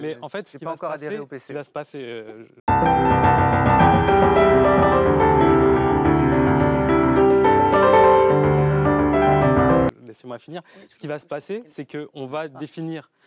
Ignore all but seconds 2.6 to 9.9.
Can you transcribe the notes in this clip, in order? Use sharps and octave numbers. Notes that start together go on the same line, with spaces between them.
C2 A5
E3 G5
C3
C2 A5
C2 A5
C2
C2
C2 A5
E2 G5
E2
G3 G5
E2
G3 E5
C3
G3 D5
E2 D5
G3 C5
D2
D2 A4
C3
E4
C3 G4
G3
C3 G4
D2
D2 E4
C3
C3 D4
D2
D2 D4
G3
G3 E4
C3
G3 G4
G3
G2 A4
G3
G3 D5
G3 C5
A4
G3 C5
G3
D3
D2
D3
G3
D2 D5
D2
G3 E5
G5
D3 E5
C3 D5
C2 D5
E3 C5